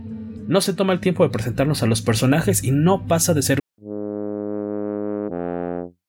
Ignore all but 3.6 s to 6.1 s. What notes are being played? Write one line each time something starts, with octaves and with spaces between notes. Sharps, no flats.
G#2
F2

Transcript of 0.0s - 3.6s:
no se toma el tiempo de presentarnos a los personajes y no pasa de ser